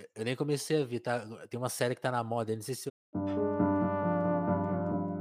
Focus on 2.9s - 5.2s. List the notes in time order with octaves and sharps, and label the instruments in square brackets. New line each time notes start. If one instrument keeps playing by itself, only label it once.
[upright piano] G2 [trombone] D4
[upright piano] G#3
G2
G2
F3
F3
G2
F3
G2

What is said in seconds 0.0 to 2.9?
eu nem comecei a ver, tá? Tem uma série que tá na moda, não sei se você